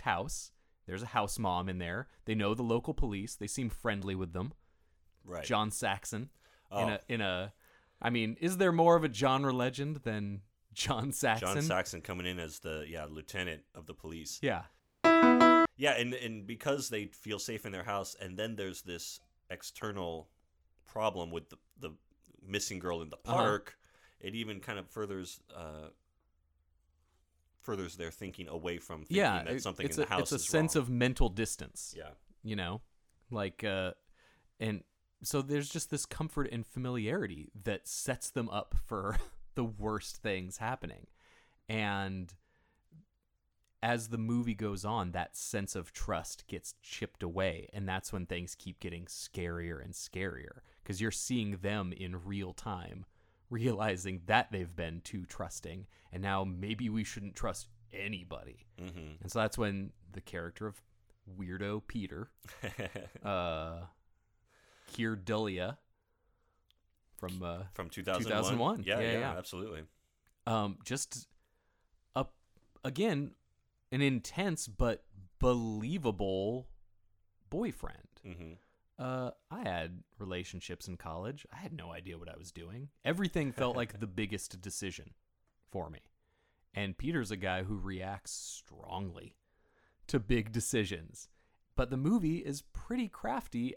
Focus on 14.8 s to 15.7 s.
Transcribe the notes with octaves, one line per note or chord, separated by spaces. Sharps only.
E4
B3
E4